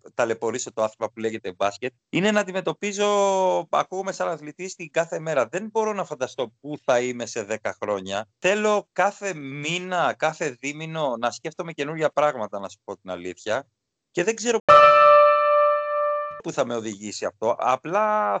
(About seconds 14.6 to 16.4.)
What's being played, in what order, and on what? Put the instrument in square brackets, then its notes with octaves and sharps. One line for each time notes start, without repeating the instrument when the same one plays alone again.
[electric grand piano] D5 D6 E6